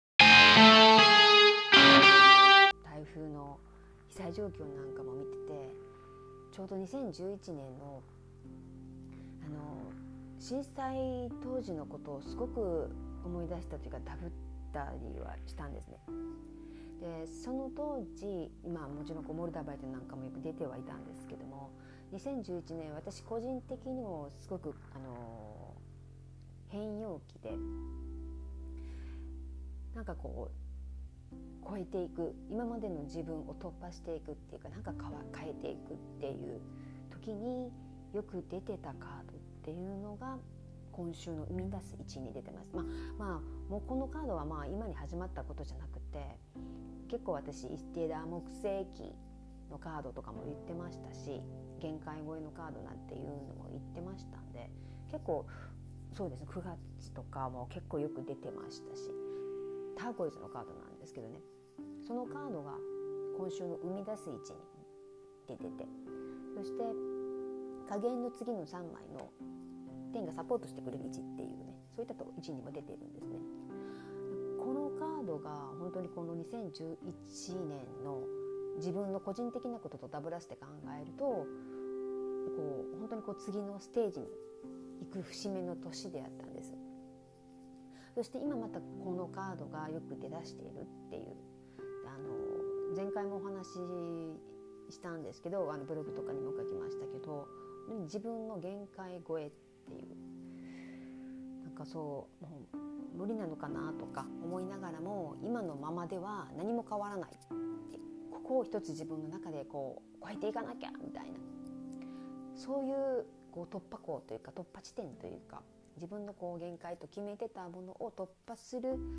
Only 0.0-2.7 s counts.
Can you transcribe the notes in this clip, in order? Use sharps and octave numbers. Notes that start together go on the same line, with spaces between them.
C5 G#5
A3
G#4
C#4 G4
G4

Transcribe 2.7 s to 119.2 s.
台風の被災状況なんかも見てて ちょうど2011年の あの震災当時のことをすごく思い出したというかダブったりはしたんですね。でその当時今もちろんこうモルダバイトなんかもよく出てはいたんですけども 2011年私個人的にもすごくあの 変容期でなんかこう超えていく。今までの自分を突破していくっていうかなんか変えていくっていう時によく出てたカードっていうのが今週の生み出す位置に出てます。まあ、まあ、もうこのカードはまあ今に始まったことじゃなくて結構私一定だ木星期のカードとかも言ってましたし限界超えのカードなんていうのも言ってましたんで結構そうですね。9月とかも結構よく出てましたし。ターコイズのカードなんですけどねそのカードが今週の生み出す位置に出ててそして 加減の次の3枚の 天がサポートしてくれる位置っていうねそういった位置にも出ているんですね。このカードが本当にこの2011 年の自分の個人的なこととダブらせて考えるとこう本当にこう次のステージに行く節目の年であったんです。そして今またこのカードがよく出だしているっていうあの前回もお話ししたんですけどあのブログとかにも書きましたけど自分の限界超えっていう。なんかそうもう無理なのかなとか思いながらも今のままでは何も変わらないここを一つ自分の中でこう超えていかなきゃみたいな。そういうこう突破口というか突破地点というか自分のこう限界と決めてたものを突破する